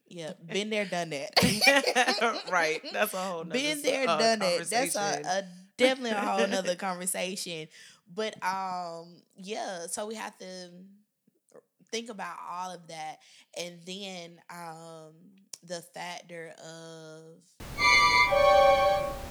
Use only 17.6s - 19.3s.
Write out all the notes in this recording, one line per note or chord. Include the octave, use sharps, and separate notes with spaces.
B5 D6 C7 C#7
C#5 D5 G5 C#6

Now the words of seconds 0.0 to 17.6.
yeah been there done that right. That's a whole nother been there, uh, done it. That's a, a definitely a whole nother conversation. But um, yeah. So we have to think about all of that, and then um, the factor of